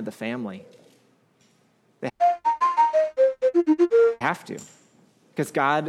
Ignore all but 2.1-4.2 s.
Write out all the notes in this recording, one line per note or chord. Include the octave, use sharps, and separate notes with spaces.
F5
A#5
C6
A#5
D#5
C5
C5
F4
D#4
F4
A#4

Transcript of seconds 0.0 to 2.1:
of the family. They